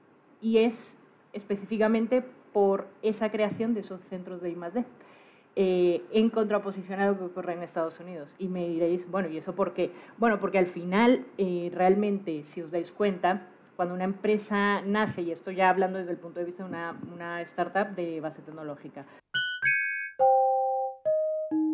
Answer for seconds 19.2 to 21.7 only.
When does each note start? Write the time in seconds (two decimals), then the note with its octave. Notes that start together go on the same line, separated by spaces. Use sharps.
19.34 F#6 F#7 G7
19.62 G6 G#6 C#7 D#7
20.19 C5 G5
21.05 D#5
21.51 D#4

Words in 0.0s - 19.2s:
y es específicamente por esa creación de esos centros de I+.D. Eh, en contraposición a lo que ocurre en Estados Unidos. Y me diréis, bueno, ¿y eso por qué? Bueno, porque al final, eh, realmente, si os dais cuenta, cuando una empresa nace, y esto ya hablando desde el punto de vista de una, startup de base tecnológica,